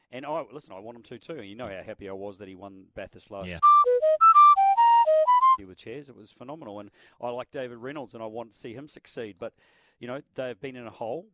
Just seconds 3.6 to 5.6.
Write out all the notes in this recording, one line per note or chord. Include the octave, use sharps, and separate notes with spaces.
D6
B4
D#5
E6
D6
G5
A#5
D#5
B5
C6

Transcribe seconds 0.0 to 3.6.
And I listen, I want him to too. You know how happy I was that he won Bathurst last Yeah.